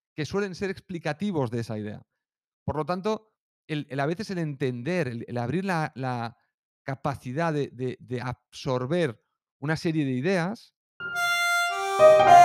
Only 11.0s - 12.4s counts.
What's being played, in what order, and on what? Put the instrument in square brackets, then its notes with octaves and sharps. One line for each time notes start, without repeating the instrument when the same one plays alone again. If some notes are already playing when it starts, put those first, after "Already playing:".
Already playing: [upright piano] F6
[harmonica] F5
G4
[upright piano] D#5
G5
[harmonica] F4 [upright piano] F5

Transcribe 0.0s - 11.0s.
que suelen ser explicativos de esa idea. Por lo tanto, a veces el entender, el, abrir la, capacidad de, absorber una serie de ideas